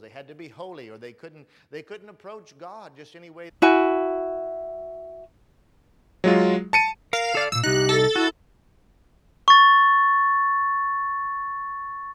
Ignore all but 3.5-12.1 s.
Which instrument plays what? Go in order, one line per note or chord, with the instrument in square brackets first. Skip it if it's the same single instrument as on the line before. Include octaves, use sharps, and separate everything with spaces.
[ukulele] E4 F#4 G#5
[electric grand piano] F#3 G#3 F4
A5 C#7 D#7
[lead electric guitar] A#4 [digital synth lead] F5
[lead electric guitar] A4 D5
[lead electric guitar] F2 A#2 [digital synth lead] E6
[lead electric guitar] C2 D#4 [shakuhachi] G4 [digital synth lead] F#6
[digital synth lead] A4
[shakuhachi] E4 [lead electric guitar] F#4
[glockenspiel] C#6 A6